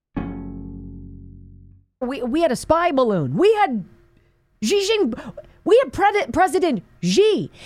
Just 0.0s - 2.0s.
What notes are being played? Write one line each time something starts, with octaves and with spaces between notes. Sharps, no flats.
F#1 F3 A3 C#4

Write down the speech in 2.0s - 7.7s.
We, we had a spy balloon. We had Xi Jinping. We had Pre- President Xi